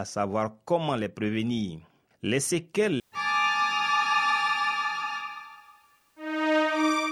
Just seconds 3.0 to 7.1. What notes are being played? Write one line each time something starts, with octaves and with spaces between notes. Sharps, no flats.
G#5 A5 D6 D#6 F6 A6
D#4
D6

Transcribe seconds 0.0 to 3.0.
savoir comment les prévenir. Les séquelles